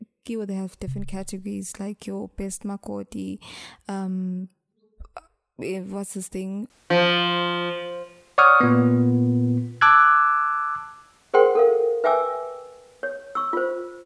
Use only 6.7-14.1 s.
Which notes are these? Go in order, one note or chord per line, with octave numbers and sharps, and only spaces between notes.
F3
C#5 D5 F#5 C#6 D#6 F6
A#2 B3
A5 D6 E6 F#6 G#6
G#4 A#4 C5 F#5 G5 C6
A4 A#4 F5
B4 E5 G5 G#5 D6 E6
C#5
C#6 E6
F4 C5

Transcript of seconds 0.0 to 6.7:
keyword they have different categories like your best makoti, um, eh, what's this thing?